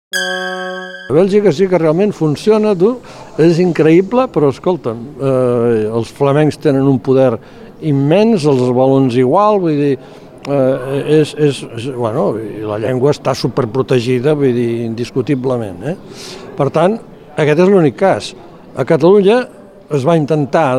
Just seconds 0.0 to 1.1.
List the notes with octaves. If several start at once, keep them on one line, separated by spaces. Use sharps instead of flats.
F#3 G6 G#6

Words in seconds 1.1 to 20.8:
Bèlgica sí que realment funciona, tu, és increïble, però escolta'm, eh, els flamencs tenen un poder immens, els balons igual, vull dir, eh, és, és, és, bueno, la llengua està superprotegida, vull dir, indiscutiblement. Eh? Per tant, aquest és l'únic cas. A Catalunya es va intentar